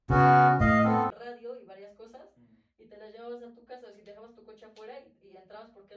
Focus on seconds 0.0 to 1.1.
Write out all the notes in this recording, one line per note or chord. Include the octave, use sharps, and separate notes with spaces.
C#3 B3 C#4 F#4
A2 D#5 F5
B3 C4 A4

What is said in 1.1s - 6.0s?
radio y varias cosas y te las llevabas a tu casa o si dejabas tu coche afuera y, y entrabas porque